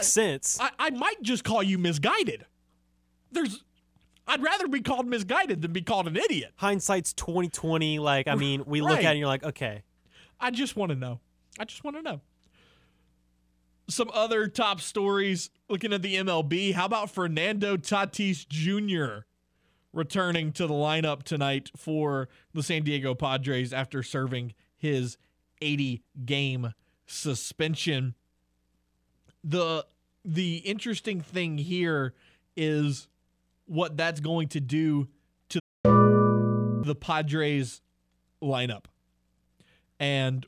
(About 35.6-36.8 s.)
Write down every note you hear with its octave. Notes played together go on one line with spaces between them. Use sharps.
A#2 G#3 B4 D5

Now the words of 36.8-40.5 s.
the Padres lineup. And